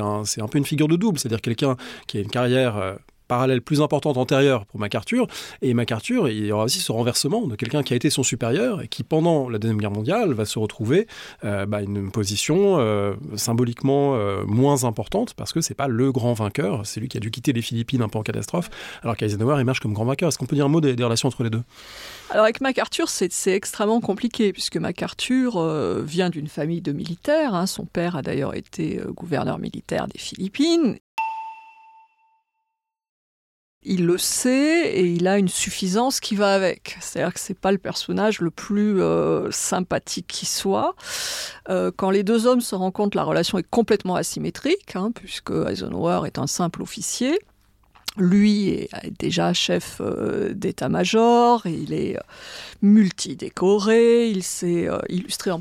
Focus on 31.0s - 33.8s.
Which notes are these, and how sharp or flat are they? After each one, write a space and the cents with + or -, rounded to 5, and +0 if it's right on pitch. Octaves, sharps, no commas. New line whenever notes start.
A5 +20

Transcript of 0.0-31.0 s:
un, un, peu une figure de double, c'est-à-dire quelqu'un qui a une carrière euh, parallèle plus importante antérieure pour MacArthur. Et MacArthur, il y aura aussi ce renversement de quelqu'un qui a été son supérieur et qui, pendant la Deuxième Guerre mondiale, va se retrouver euh, bah, une position euh, symboliquement euh, moins importante parce que c'est pas le grand vainqueur, c'est lui qui a dû quitter les Philippines un peu en catastrophe, alors qu'Eisenhower émerge comme grand vainqueur. Est-ce qu'on peut dire un mot des, relations entre les deux? Alors avec MacArthur, c'est extrêmement compliqué puisque MacArthur vient d'une famille de militaires. Hein. Son père a d'ailleurs été gouverneur militaire des Philippines.